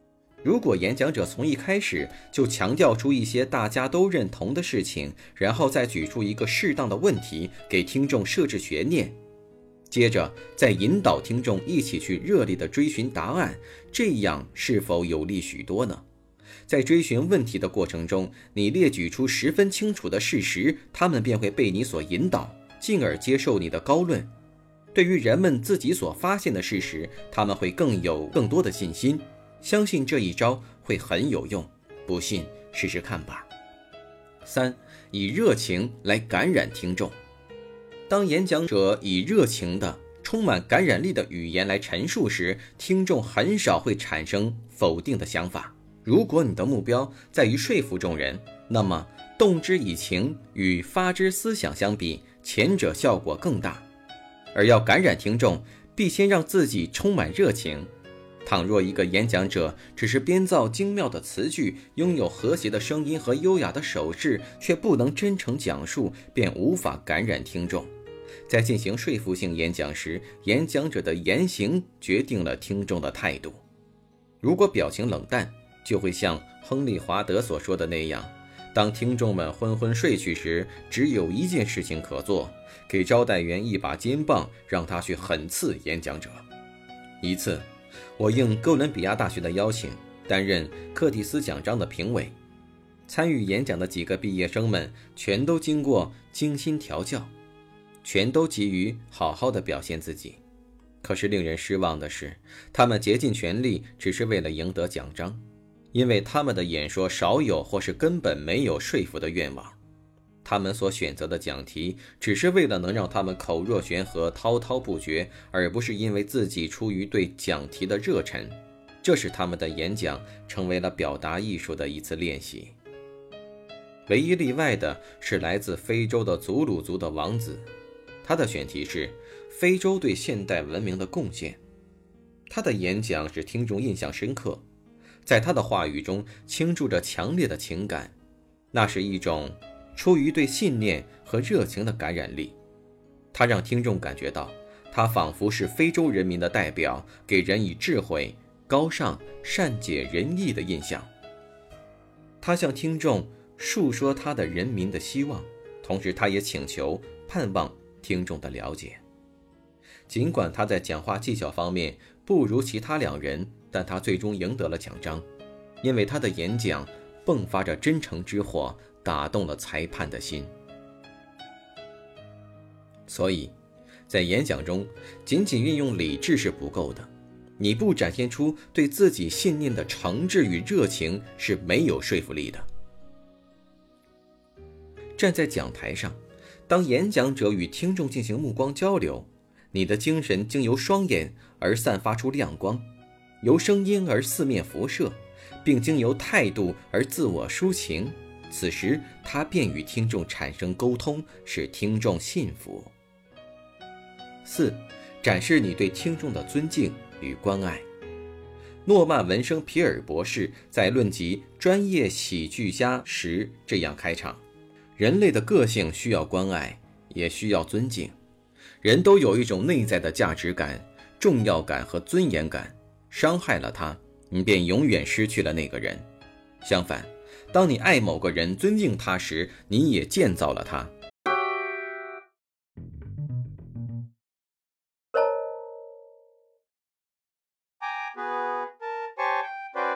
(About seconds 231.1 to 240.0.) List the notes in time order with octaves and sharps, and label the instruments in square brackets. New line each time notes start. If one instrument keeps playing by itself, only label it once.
[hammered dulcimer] F#4 G4 E5 G5
[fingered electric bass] E1
D1
G1
D3
B2
G1
E1
A#2
A#2
[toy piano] A#4 C5 C#5 D#5 A5 A#5
[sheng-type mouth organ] G5 G#5 A#5 D6
B3 F#4 G#4 B4
A#4 A5
G4 C5 C#5 G#5 A5 C#6
G5
C#4 F#4 B4 C5 D5 G5